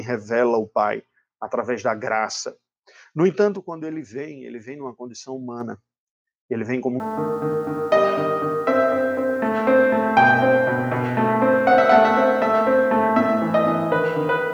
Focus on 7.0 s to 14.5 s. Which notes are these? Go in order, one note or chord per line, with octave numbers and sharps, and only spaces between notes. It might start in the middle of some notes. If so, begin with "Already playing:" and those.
Already playing: A3
D#3
D#3
D#3
G3 D#5
D#3
D#3
C4 E5
C4
C4
A3
C4
A3
B2 G5
C4
B2
B2
A3
C4
C4 F#5
E5
A3 F#5
E5
C4
A3 E5
C4
A3
A2 E5
E3
D#5
E3
D#3 B4
D#3
B4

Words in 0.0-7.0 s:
revela o Pai através da graça. No entanto, quando ele vem, ele vem numa condição humana. Ele vem como